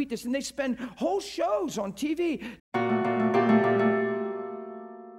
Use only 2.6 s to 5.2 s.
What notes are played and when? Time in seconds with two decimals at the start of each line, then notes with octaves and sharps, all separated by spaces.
2.74 A#2 F#4
2.89 A3
3.04 A#2
3.20 A3
3.34 A#2 G4
3.49 A3
3.64 A#2
3.79 A3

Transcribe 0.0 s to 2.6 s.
eat this. And they spend whole shows on TV